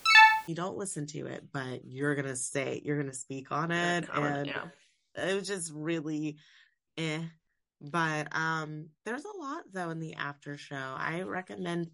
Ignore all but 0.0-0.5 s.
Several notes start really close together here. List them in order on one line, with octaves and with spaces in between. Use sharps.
E6 C#7 A5